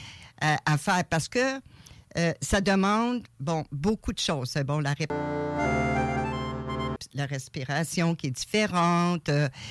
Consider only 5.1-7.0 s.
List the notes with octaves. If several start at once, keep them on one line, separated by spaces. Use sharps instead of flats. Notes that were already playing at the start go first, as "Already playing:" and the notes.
Already playing: F2 D3 D4
D2 C3 F5
G5
F5
G5
A5
C6
C6
C6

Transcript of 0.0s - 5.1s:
à faire parce que euh, ça demande, bon, beaucoup de choses. Bon, la,